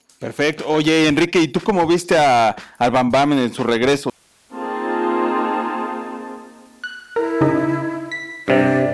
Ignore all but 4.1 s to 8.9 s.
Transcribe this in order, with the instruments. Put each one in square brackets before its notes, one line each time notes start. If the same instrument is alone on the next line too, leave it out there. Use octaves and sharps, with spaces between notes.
[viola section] A#3 C4 D#4 F4 G#4 A5
[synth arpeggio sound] F#6
[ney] E4 [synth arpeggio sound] A#4
[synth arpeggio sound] C#3 D#4
B6
[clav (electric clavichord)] G2 C3 [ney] D5